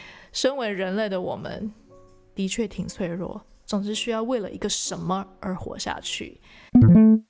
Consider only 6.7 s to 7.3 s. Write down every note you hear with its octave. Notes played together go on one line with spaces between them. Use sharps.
B3
A2
F3
A3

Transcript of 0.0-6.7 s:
身为人类的我们的确挺脆弱，总是需要为了一个什么而活下去，